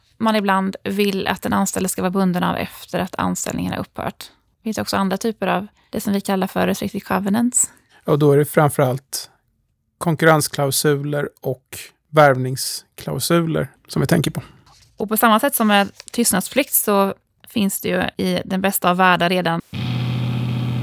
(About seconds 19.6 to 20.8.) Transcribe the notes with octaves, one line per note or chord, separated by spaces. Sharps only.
F2 B2